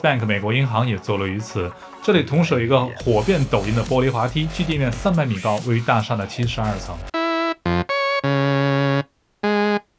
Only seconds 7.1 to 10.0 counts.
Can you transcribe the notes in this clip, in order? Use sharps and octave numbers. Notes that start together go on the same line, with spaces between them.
E4
F2
C#5
C#3
G#3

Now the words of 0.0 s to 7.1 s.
Bank 美国银行也坐落于此。这里同时有一个火遍抖音的玻璃滑梯，距地面三百米高，位于大厦的七十二层。